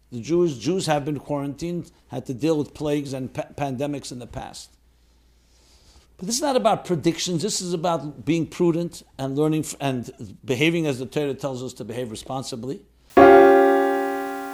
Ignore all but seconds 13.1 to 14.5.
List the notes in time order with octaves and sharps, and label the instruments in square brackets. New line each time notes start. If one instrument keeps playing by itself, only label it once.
[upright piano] C#4 F4 G4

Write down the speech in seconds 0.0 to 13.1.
the Jews, Jews have been quarantined, had to deal with plagues and pa- pandemics in the past. But this is not about predictions. This is about being prudent and learning and behaving as the Torah tells us to behave responsibly